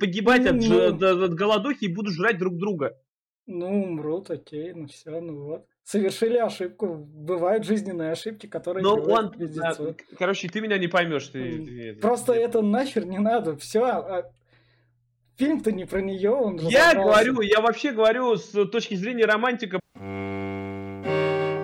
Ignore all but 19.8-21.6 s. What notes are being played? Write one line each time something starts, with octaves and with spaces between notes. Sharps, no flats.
G2
D#3 G4 C#5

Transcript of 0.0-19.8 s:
погибать от, Ну. от- от голодухи и будут жрать друг друга. Ну, умрут, окей, ну все, ну вот. Совершили ошибку. Бывают жизненные ошибки, которые Но он, да, короче, ты меня не поймешь. Ты, Просто ты- это нахер не надо. Все. Фильм-то не про нее, он Я говорю, я вообще говорю с точки зрения романтика,